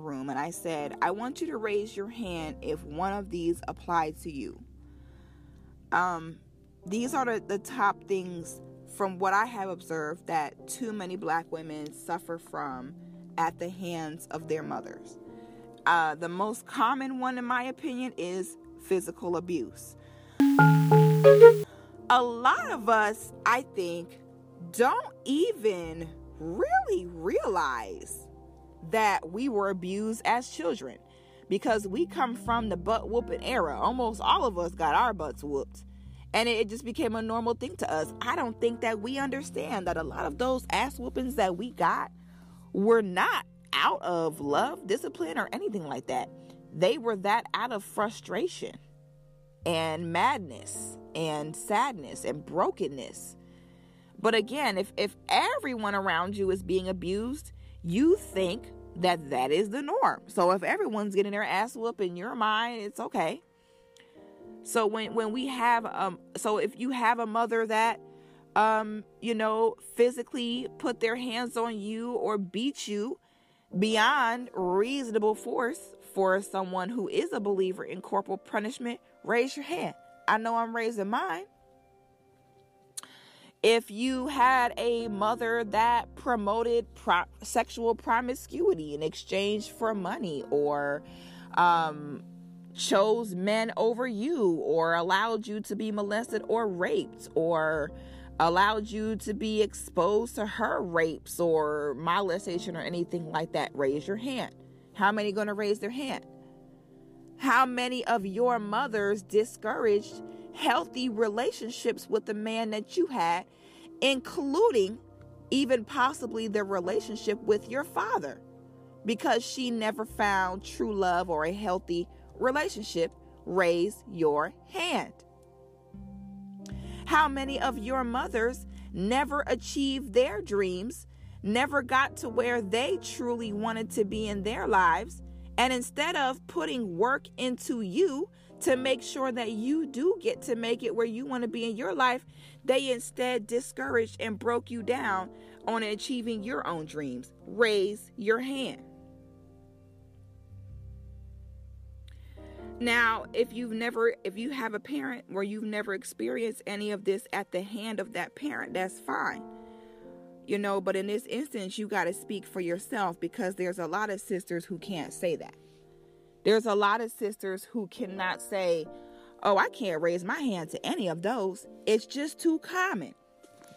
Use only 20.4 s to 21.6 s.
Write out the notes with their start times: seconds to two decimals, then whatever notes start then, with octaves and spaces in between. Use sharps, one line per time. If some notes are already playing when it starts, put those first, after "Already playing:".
Already playing: C#4
20.59 D#3
20.92 D#3
21.24 G#4 C#5
21.41 A#4